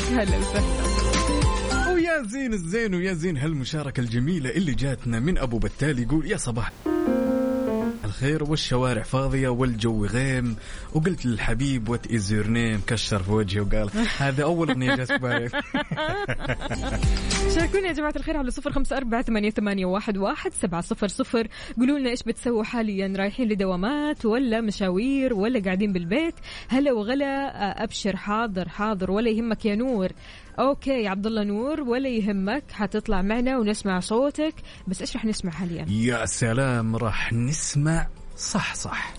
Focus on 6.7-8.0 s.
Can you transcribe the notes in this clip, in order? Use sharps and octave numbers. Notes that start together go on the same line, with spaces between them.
D#4 F4
A#3 C4
A#3 C4
A3
A#3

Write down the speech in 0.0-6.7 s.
هلا وسهلا. ويا زين الزين ويا زين هالمشاركة الجميلة اللي جاتنا من أبو بتال يقول يا صباح